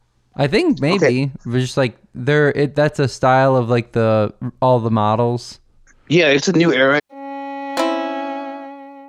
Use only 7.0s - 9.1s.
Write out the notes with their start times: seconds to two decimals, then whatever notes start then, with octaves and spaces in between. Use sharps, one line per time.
7.14 C#4
7.77 C4 E4